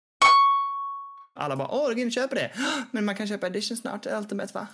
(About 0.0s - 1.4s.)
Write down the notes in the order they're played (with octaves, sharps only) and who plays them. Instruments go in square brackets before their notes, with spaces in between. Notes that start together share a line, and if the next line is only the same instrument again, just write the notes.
[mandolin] C#6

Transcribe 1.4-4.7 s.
Alla bara, åh, du kan köpa det. Men man kan köpa edition snart, Ultimate va?